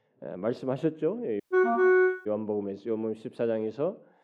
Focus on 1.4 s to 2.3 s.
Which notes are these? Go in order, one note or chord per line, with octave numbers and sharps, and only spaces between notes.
F#4
A#3
F#4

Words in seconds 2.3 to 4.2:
요한복음에서 요한복음 14장에서